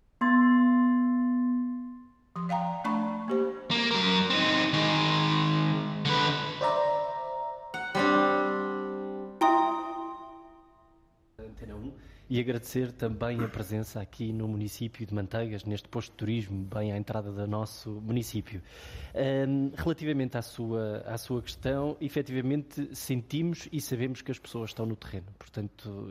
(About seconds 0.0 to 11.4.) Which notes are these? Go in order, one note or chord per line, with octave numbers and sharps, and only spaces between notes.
B3 C6 A6
F3 C6
D5 F5 G5 A#5
A3 D4 D5 A5 B5 C#6
A#3 G4 C5
A#3
F#3 A#4
C4 D#4
D#3 G#3
D3 B4
C5 D5 E5 A#5
F#5
G3 C4 D4
E4 E5 G5 C6 D#6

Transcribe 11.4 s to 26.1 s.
Antena 1 e agradecer também a presença aqui no município de Manteigas, neste posto de turismo, bem à entrada do nosso município. Um, relativamente à sua, à sua questão, efetivamente sentimos e sabemos que as pessoas estão no terreno. Portanto,